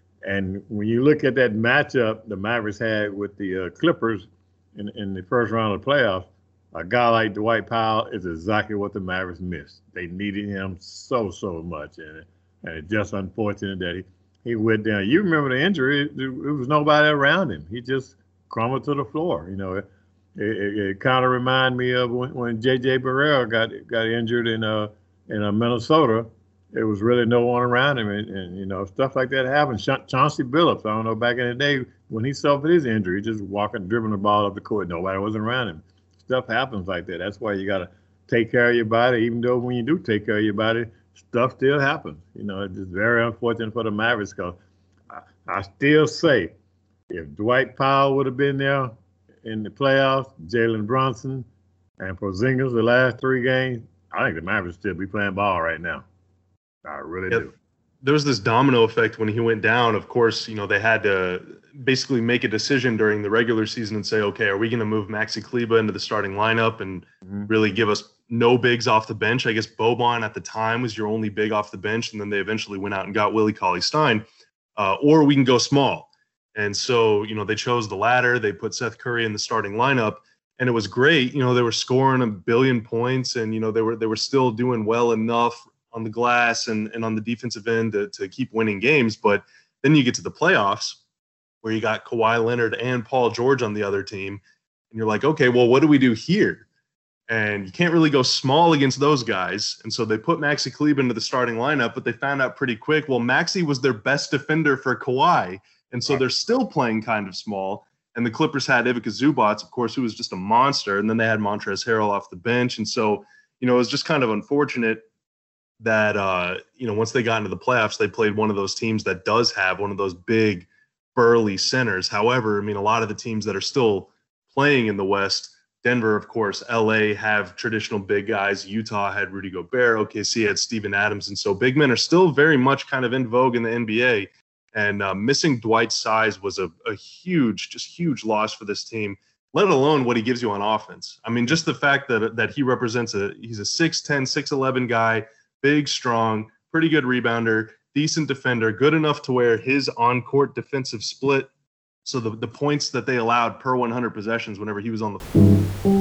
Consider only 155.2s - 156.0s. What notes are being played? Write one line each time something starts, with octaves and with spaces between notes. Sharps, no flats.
G2 E3 G#3
G3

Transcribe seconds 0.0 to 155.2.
and when you look at that matchup the Mavericks had with the uh, Clippers in, in the first round of the playoffs, a guy like Dwight Powell is exactly what the Mavericks missed. They needed him so, so much. And, and it's just unfortunate that he, he went down. You remember the injury, there was nobody around him. He just crumbled to the floor. You know, it, it, it kind of reminded me of when, when J.J. Barea got got injured in uh, in uh, Minnesota there was really no one around him, and, and you know stuff like that happened. Chauncey Billups, I don't know, back in the day when he suffered his injury, just walking, dribbling the ball up the court, nobody wasn't around him. Stuff happens like that. That's why you got to take care of your body, even though when you do take care of your body, stuff still happens. You know, it's just very unfortunate for the Mavericks because I, I still say if Dwight Powell would have been there in the playoffs, Jalen Brunson and Porzingis the last three games, I think the Mavericks still be playing ball right now. I really yep. do. There was this domino effect when he went down. Of course, you know, they had to basically make a decision during the regular season and say, okay, are we going to move Maxi Kleber into the starting lineup and mm-hmm. really give us no bigs off the bench? I guess Boban at the time was your only big off the bench, and then they eventually went out and got Willie Cauley Stein. Uh, or we can go small. And so, you know, they chose the latter. They put Seth Curry in the starting lineup, and it was great. You know, they were scoring a billion points, and you know they were they were still doing well enough on the glass and, and on the defensive end to, to keep winning games. But then you get to the playoffs where you got Kawhi Leonard and Paul George on the other team. And you're like, okay, well, what do we do here? And you can't really go small against those guys. And so they put Maxi Kleber into the starting lineup, but they found out pretty quick, well, Maxi was their best defender for Kawhi. And so they're still playing kind of small. And the Clippers had Ivica Zubac, of course, who was just a monster. And then they had Montrezl Harrell off the bench. And so, you know, it was just kind of unfortunate that, uh, you know, once they got into the playoffs, they played one of those teams that does have one of those big, burly centers. However, I mean, a lot of the teams that are still playing in the West, Denver, of course, LA have traditional big guys. Utah had Rudy Gobert. OKC had Steven Adams. And so big men are still very much kind of in vogue in the NBA. And uh, missing Dwight's size was a, a huge, just huge loss for this team, let alone what he gives you on offense. I mean, just the fact that, that he represents a, he's a 6'10, 6'11 guy, big, strong, pretty good rebounder, decent defender, good enough to where his on court defensive split so the, the points that they allowed per 100 possessions whenever he was on the